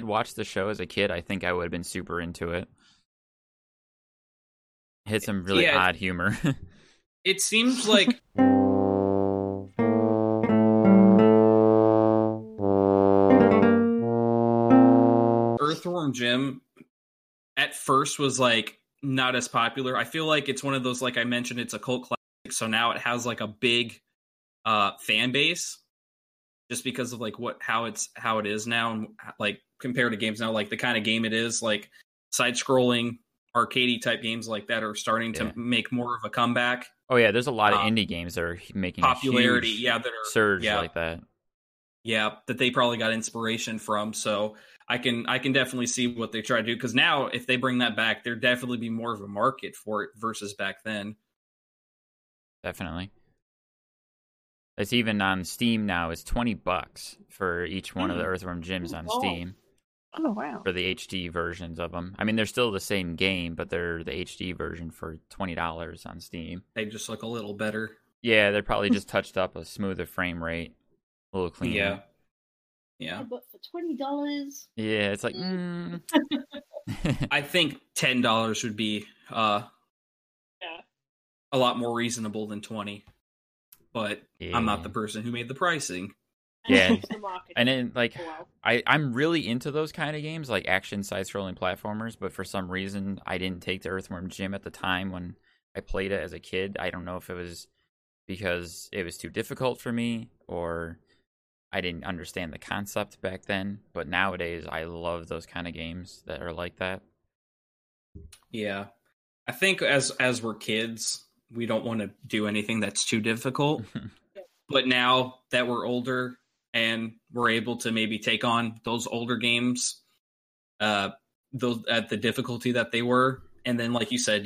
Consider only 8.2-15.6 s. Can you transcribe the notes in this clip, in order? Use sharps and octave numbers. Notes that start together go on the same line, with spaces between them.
G2 C4
A2 A#3
A#3
A2 A3
G3
A3
G2
C4
A#3
A3
A#3
A#2
C4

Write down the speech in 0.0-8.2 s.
watched the show as a kid, I think I would have been super into it. Hit some really Yeah. odd humor. It seems like